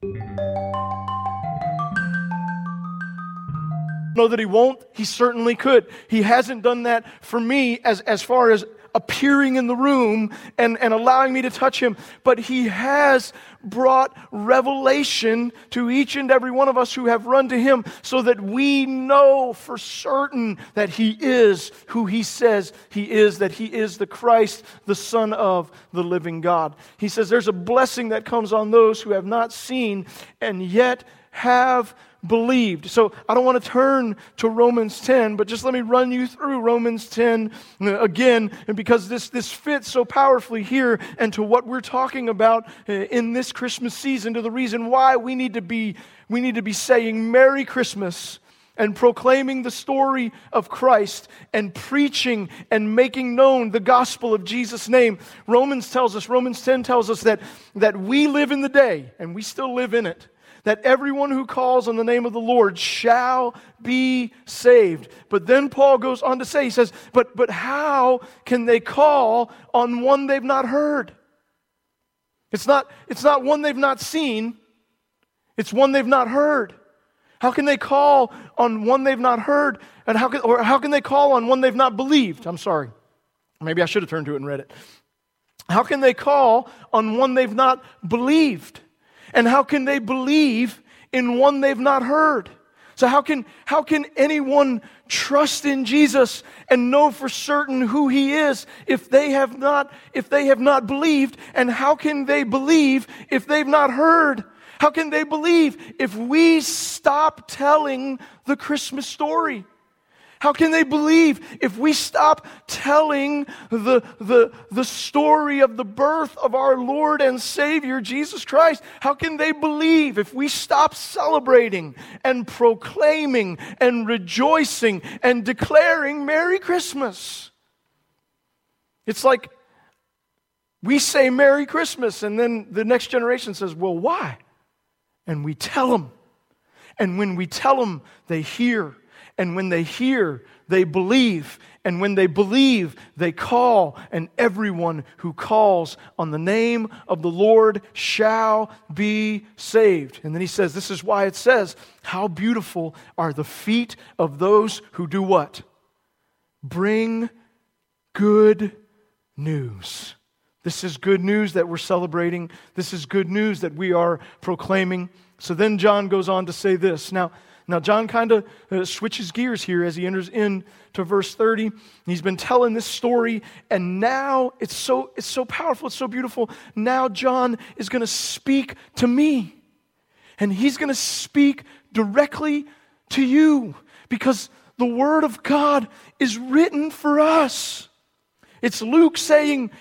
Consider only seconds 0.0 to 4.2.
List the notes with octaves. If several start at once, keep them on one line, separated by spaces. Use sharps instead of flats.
G2 G4
A2
G5
G2
D5
G5
C6
G5
C6
G5
D#3 F5
D3
D#3 F5
D6
G3
F3 G6
G6
A5
G6
D6
D#6
G6
D#6
D#6
D3
D#3 D#6
F5
G6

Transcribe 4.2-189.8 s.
know that he won't. He certainly could. He hasn't done that for me as, as far as appearing in the room and, and allowing me to touch him, but he has brought revelation to each and every one of us who have run to him so that we know for certain that he is who he says he is, that he is the Christ, the Son of the living God. He says there's a blessing that comes on those who have not seen and yet have believed. So I don't want to turn to Romans 10, but just let me run you through Romans 10 uh, again, and because this, this fits so powerfully here and to what we're talking about uh, in this Christmas season, to the reason why we need to be, we need to be saying Merry Christmas and proclaiming the story of Christ and preaching and making known the gospel of Jesus' name. Romans tells us, Romans 10 tells us that, that we live in the day, and we still live in it that everyone who calls on the name of the Lord shall be saved. But then Paul goes on to say, he says, but, but how can they call on one they've not heard? It's not, it's not one they've not seen, it's one they've not heard. How can they call on one they've not heard? And how can, or how can they call on one they've not believed? I'm sorry. Maybe I should have turned to it and read it. How can they call on one they've not believed? And how can they believe in one they've not heard? So how can, how can anyone trust in Jesus and know for certain who he is if they have not, if they have not believed? And how can they believe if they've not heard? How can they believe if we stop telling the Christmas story? How can they believe if we stop telling the, the, the story of the birth of our Lord and Savior, Jesus Christ? How can they believe if we stop celebrating and proclaiming and rejoicing and declaring Merry Christmas? It's like we say Merry Christmas, and then the next generation says, Well, why? And we tell them. And when we tell them, they hear. And when they hear, they believe. And when they believe, they call. And everyone who calls on the name of the Lord shall be saved. And then he says, This is why it says, How beautiful are the feet of those who do what? Bring good news. This is good news that we're celebrating. This is good news that we are proclaiming. So then John goes on to say this. Now, now John kind of uh, switches gears here as he enters into verse 30. He's been telling this story, and now it's so, it's so powerful, it's so beautiful. Now John is going to speak to me, and he's going to speak directly to you because the Word of God is written for us. It's Luke saying,